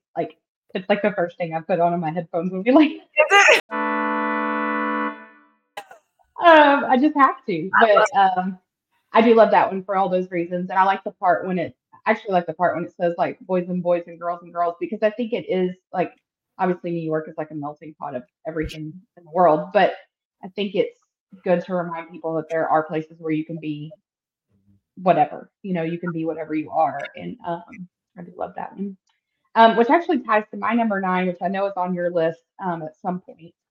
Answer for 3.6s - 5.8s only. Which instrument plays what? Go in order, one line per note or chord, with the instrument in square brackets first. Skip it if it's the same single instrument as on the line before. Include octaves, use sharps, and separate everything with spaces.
[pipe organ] A3 D4 B4